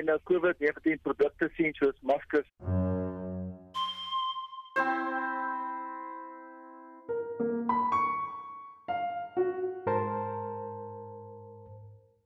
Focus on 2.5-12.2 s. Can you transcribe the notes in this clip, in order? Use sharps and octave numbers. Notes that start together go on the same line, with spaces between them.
F#2
C6
C4 E4 C5
A#4
A#3
B5
C#6
F5
F#4
G#2 A#4 C5 A5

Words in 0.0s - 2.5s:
nou COVID-19 produkte sien soos maskers